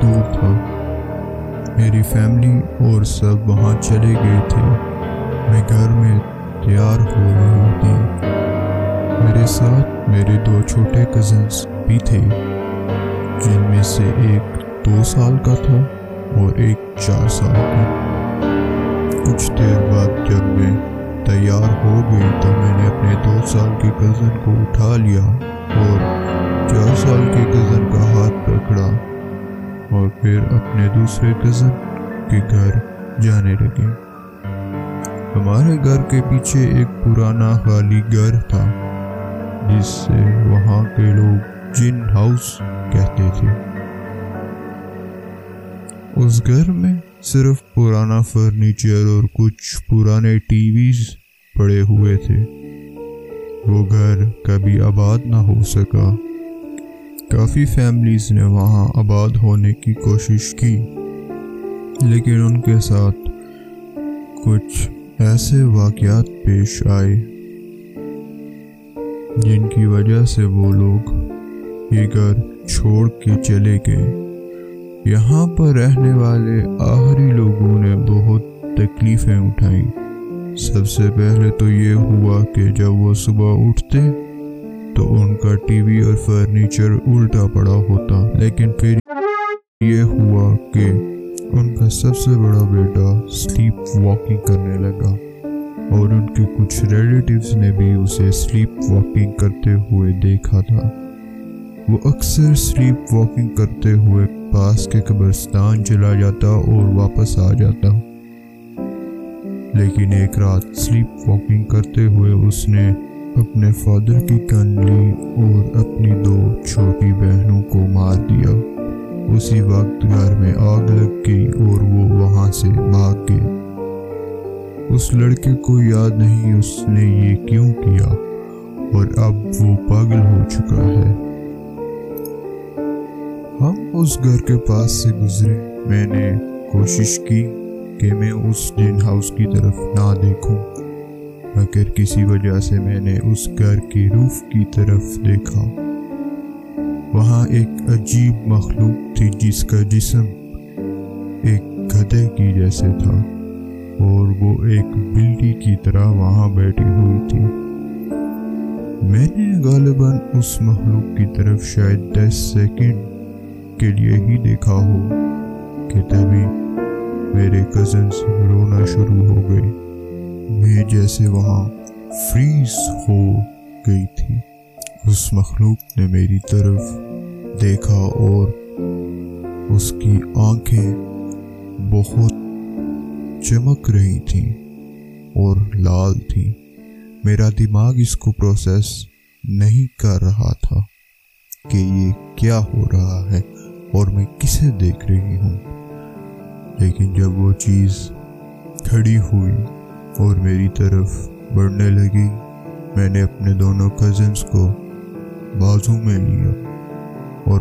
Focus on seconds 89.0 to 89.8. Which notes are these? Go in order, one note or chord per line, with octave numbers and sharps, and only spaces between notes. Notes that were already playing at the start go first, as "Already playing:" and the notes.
D4
C#4
G4
G#4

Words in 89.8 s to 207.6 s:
یہ ہوا کہ ان کا سب سے بڑا بیٹا سلیپ واکنگ کرنے لگا اور ان کے کچھ ریلیٹیوز نے بھی اسے سلیپ واکنگ کرتے ہوئے دیکھا تھا۔ وہ اکثر سلیپ واکنگ کرتے ہوئے پاس کے قبرستان چلا جاتا اور واپس آ جاتا۔ لیکن ایک رات سلیپ واکنگ کرتے ہوئے اس نے اپنے فادر کی کن لی اور اپنی دو چھوٹی بہنوں کو مار دیا۔ اسی وقت گھر میں آگ لگ گئی اور وہ وہاں سے بھاگ گئے۔ اس لڑکے کو یاد نہیں اس نے یہ کیوں کیا؟ اور اب وہ پاگل ہو چکا ہے۔ اس گھر کے پاس سے گزرے۔ میں نے کوشش کی کہ میں اس جن ہاؤس کی طرف نہ دیکھوں، مگر کسی وجہ سے میں نے اس گھر کی روف کی طرف دیکھا۔ وہاں ایک عجیب مخلوق تھی جس کا جسم ایک گدے کی جیسے تھا، اور وہ ایک بلڈی کی طرح وہاں بیٹھی ہوئی تھی۔ میں نے غالباً اس مخلوق کی طرف شاید دس سیکنڈ کے لیے ہی دیکھا ہو کہ تبھی میرے کزنس رونا شروع ہو گئے۔ میں جیسے وہاں فریز ہو گئی تھی۔ اس مخلوق نے میری طرف دیکھا اور اس کی آنکھیں بہت چمک رہی تھیں اور لال تھیں۔ میرا دماغ اس کو پروسیس نہیں کر رہا تھا کہ یہ کیا ہو رہا ہے۔ اور میں کسے دیکھ رہی ہوں۔ لیکن جب وہ چیز کھڑی ہوئی اور میری طرف بڑھنے لگی، میں نے اپنے دونوں کزنس کو بازو میں لیا اور